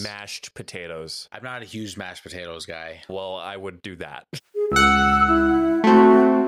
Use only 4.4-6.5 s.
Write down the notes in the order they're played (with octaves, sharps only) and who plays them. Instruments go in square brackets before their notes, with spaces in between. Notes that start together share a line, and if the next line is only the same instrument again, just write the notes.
[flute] G#4
[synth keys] C#2 F#5 [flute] E6
[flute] E4
[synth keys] A3 C4 [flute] F#4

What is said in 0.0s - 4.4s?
mashed potatoes. I'm not a huge mashed potatoes guy. Well, I would do that.